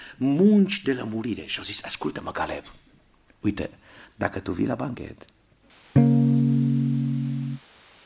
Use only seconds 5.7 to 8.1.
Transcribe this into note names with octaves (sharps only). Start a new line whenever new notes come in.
C#3 A#3